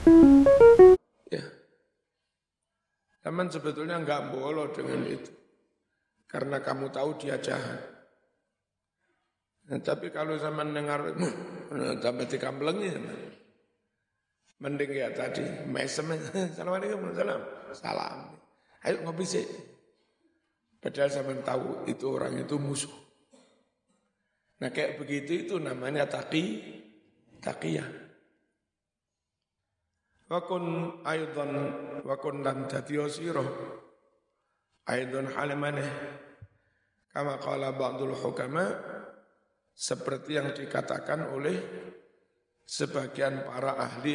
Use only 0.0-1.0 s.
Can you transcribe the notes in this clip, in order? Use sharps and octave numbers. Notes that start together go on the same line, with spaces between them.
E4
C#4
C#5
A#4
F#4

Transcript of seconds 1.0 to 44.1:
Ya. Teman sebetulnya enggak boleh dengan itu. Karena kamu tahu dia jahat. Nah, tapi kalau saya mendengar sampai dikambelengi, mending ya tadi mesem, assalamualaikum, salam, salam. Ayo ngopi sih. Padahal saya tahu itu orang itu musuh. Nah kayak begitu itu namanya taki, takiyah. Wakun aydan wakun dan dadi sira aydan halimane kama qala ba'dul hukama seperti yang dikatakan oleh sebagian para ahli